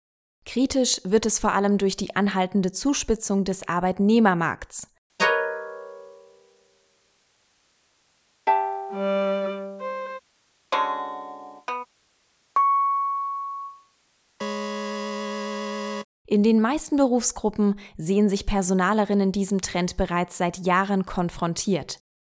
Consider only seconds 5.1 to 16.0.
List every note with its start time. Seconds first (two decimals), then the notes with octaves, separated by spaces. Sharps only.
5.20 G4 A#4 B4 C#5 D#5 A#5
8.47 G4 E5 A5
8.93 G3 D5
9.81 C5
10.72 D3 G#3 C#4 F#4
11.68 B3
12.56 C#6
14.40 G#3 C#5 B5